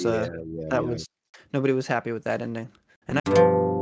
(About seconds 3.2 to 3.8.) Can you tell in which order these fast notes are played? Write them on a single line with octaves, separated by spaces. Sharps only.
G2 B2 F3